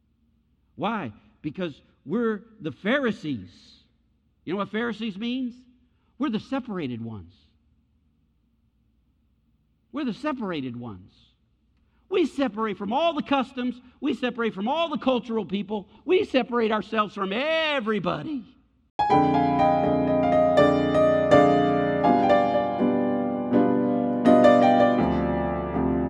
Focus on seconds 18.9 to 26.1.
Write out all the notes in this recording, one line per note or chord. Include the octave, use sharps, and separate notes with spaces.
G#5
F2 D3 G#3 G5 B5
F5 G#5
D#5 G5
F2 D3 G#3 D#5
D#5
F5
D#5
F2 D3 G#3 D5
D#5
F2 D3 G#3 D5 F5
B2 G3 B3 D4 F4 F5 G#5
G5
D5 F5
D5
B2 G3 B3 D4 F4
B2 G3 B3 D4 F4
B2 G3 B3 D4 F4 D#5
D5 F5
D#5 G5
D5
D2 C3 F3
D2 C3 F3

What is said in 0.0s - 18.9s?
Why? Because we're the Pharisees. You know what Pharisees means? We're the separated ones. We're the separated ones. We separate from all the customs. We separate from all the cultural people. We separate ourselves from everybody.